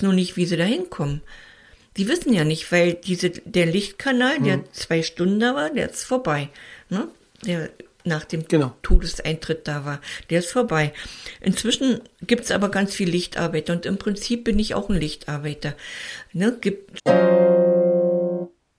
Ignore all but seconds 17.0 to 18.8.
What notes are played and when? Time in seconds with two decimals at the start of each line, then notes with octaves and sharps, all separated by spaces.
17.06 F3 F#3 C#4 C5 D#5 F5